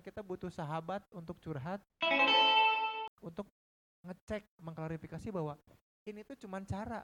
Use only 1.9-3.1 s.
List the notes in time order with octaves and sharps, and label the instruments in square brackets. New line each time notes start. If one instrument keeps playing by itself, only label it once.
[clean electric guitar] E4
C#4
C5
A4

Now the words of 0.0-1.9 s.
kita butuh sahabat untuk curhat